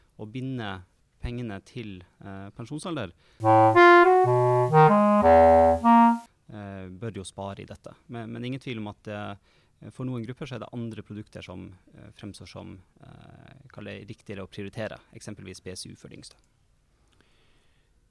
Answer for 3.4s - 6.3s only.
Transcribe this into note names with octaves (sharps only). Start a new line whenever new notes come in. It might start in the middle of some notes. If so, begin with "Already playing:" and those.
A2
F4
F#4
B2
D#3
G#3
E2
A#3